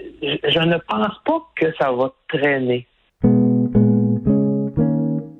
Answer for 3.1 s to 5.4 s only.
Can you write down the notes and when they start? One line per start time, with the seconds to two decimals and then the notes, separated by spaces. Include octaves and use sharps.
3.23 B2 G#3 B3
3.75 A#2 G#3 B3
4.26 C#3 G#3 C#4
4.77 D#3 A#3 C#4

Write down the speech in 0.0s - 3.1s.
je, ne pense pas que ça va traîner.